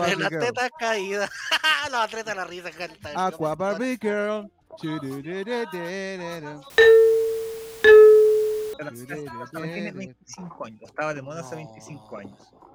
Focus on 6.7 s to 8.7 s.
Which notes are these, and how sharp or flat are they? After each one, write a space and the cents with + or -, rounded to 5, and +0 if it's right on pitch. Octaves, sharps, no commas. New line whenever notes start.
A4 +35
A4 -40